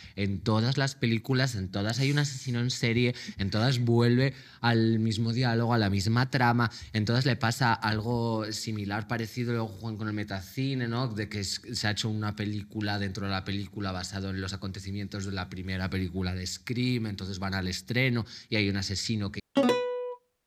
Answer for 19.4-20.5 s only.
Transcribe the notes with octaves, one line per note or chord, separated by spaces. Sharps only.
C#4
B3
B4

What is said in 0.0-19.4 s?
en todas las películas, en todas hay un asesino en serie, en todas vuelve al mismo diálogo, a la misma trama, en todas le pasa algo similar, parecido, luego juegan con el metacine, ¿no? De que se ha hecho una película dentro de la película basado en los acontecimientos de la primera película de Scream, entonces van al estreno y hay un asesino que